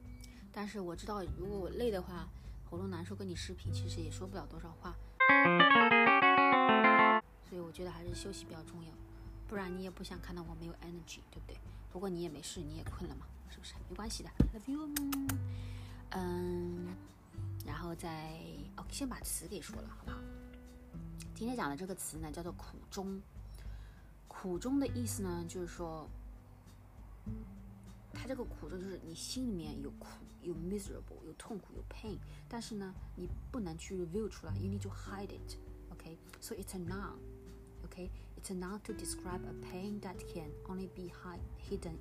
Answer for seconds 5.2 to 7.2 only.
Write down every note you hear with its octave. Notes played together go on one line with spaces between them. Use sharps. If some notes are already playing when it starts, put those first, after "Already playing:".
Already playing: C5
C#4
F3
C#4 D5
A#3 C#5
A4
A#3 G#4
C#4 G4
C#4 F#4
C#4
C4
A3
C4 F4
A3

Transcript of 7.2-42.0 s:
所以我觉得还是休息比较重要，不然你也不想看到我没有 energy，对不对？不过你也没事，你也困了嘛，是不是？没关系的，love you。嗯。然后再哦，先把词给说了，好不好？今天讲的这个词呢，叫做苦衷。苦衷的意思呢，就是说，它这个苦衷就是你心里面有苦，有 miserable，有痛苦，有 pain，但是呢，你不能去 reveal 出来，you need to hide it。OK，so it's a noun，OK，it's a noun to describe a pain that can only be hide hidden